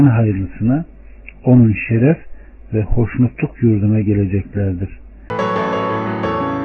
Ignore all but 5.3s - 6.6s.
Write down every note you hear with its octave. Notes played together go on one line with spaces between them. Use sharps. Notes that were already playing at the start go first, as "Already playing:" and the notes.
Already playing: A2 E3 B4
F#3 A4 C#5
A1 A4
A1 A4 C#5
A2
F#3
E2 A4 C#5
C#3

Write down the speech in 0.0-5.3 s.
hayırlısına onun şeref ve hoşnutluk yurduna geleceklerdir.